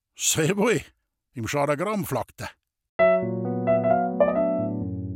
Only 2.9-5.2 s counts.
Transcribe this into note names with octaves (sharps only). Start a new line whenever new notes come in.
F#3 E5
A#2
B3
B3 E5
E5
F#3 F5
A3
D5
D#5
D4 E5
A2
F#2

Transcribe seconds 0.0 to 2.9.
Sehr wohl. Im Scharagram flackt er.